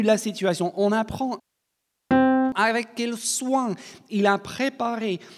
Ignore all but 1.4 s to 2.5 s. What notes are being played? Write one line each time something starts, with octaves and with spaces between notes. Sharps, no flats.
C4